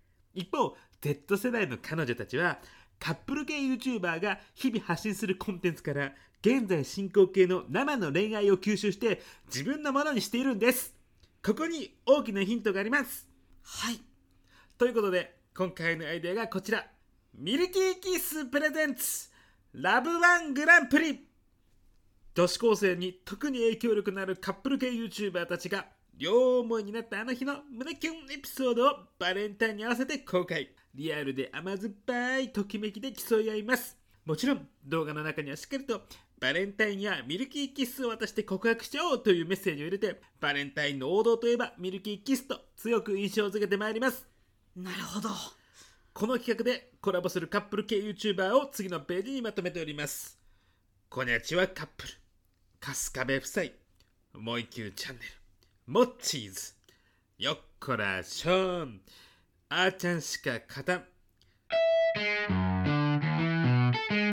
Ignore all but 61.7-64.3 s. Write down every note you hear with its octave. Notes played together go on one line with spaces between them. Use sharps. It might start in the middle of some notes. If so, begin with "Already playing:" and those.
E5
G#3
F#2
D3
D#2
E3
B2
A4
G#3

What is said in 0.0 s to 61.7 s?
一方、Z 世代の彼女たちは、カップル系 YouTuber が日々発信するコンテンツから、現在進行形の生の恋愛を吸収して、自分のものにしているんです。ここに大きなヒントがあります。はいということで、今回のアイデアがこちら。ミルキーキッスプレゼンツラブワングランプリ 女子高生に特に影響力のあるカップル系 YouTuber たちが両思いになったあの日の胸キュンエピソードをバレンタインに合わせて公開。リアルで甘酸っぱいときめきで競い合います。もちろん動画の中にはしっかりとバレンタインやミルキーキッスを渡して告白しちゃおうというメッセージを入れてバレンタインの王道といえばミルキーキスと強く印象づけてまいります。なるほど この企画でコラボするカップル系 YouTuber を次のページにまとめております。こにゃちはカップル、春日部夫妻、もう一級チャンネル、モッチーズ、よっこらしょーん、あーちゃんしか勝たん。